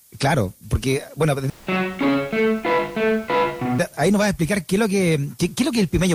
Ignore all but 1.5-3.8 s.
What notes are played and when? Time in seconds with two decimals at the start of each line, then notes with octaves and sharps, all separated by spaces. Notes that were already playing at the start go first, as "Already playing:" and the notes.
1.68 F#3
2.01 C#4 G#4 C#5
2.33 A3
2.65 F4 B4
2.96 A3
3.30 F4 B4
3.61 B2